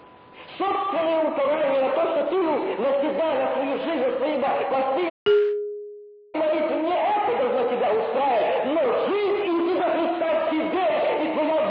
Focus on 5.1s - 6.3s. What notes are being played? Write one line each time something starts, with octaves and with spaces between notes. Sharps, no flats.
G#4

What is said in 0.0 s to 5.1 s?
собственное упование на то, что ты на себя, на свою жизнь, на свои посты и